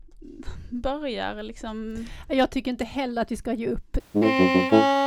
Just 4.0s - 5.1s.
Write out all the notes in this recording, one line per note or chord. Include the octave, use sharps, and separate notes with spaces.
G#2
A2 C4
F#2
F#2
A2 C#4